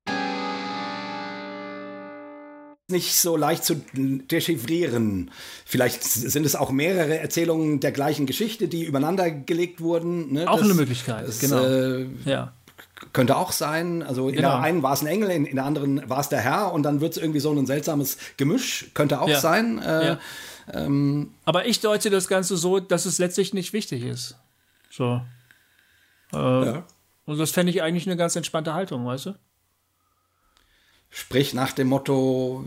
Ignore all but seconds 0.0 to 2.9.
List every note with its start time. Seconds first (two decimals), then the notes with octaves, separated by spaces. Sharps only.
0.07 G3 B3 C#4 D4 G4 G#4 G#5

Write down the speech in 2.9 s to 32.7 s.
nicht so leicht zu dechiffrieren. Vielleicht sind es auch mehrere Erzählungen der gleichen Geschichte, die übereinander gelegt wurden. Ne? Auch das, eine Möglichkeit, das, genau. Äh, ja. Könnte auch sein. Also in genau. der einen war es ein Engel, in, in der anderen war es der Herr und dann wird es irgendwie so ein seltsames Gemisch. Könnte auch ja. sein. Äh, ja. ähm, Aber ich deute das Ganze so, dass es letztlich nicht wichtig ist. So. Äh, ja. Und das fände ich eigentlich eine ganz entspannte Haltung, weißt du? Sprich nach dem Motto,